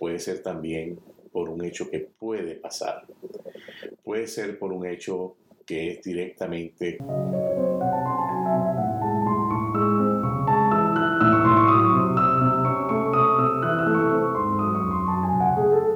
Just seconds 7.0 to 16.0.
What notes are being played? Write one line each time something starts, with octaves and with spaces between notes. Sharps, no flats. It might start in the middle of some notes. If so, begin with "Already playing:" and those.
Already playing: C#3
F#3 D#5
D#5
F#3 C#5
C#5
C4 C5
C3 F#5
A5
C#4 C6
G#5
A5
F#3 G#5
E5
C3
E5
A2 F#5
G#3 A5
A5
A2 C6
A2 C#6
G#3 E6
C4
C#3 C#6
G#3 A5
E3 E6
E3 F#6
A2 E6
C#6
A2 C6
C#6
F#3 D#6
C3
C3 E6
C3
C#4 C#6
A3 C#6
C3 D#6
C3 E6
E3 F#6
E6
A3
C#6
C4
G#2 C6
F#3 D#6
C#6
F#2
C6
F#3 A5
G#5
C#3
F#5
A3 G#4
A4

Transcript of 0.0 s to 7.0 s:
puede ser también por un hecho que puede pasar. Puede ser por un hecho que es directamente